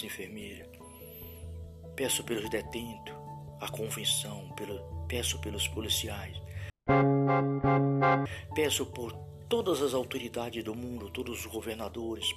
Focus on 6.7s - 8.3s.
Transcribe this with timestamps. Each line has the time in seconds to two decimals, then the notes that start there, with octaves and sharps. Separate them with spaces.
6.88 C#3 C#4 G4 C5 F5
7.27 C#4 G4 C5 F5
7.63 C#3 C#4 G4 C5 F5
8.01 C#4 G4 C5 F5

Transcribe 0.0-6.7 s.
enfermeiras. Peço pelos detentos, a convenção, pelo, peço pelos policiais.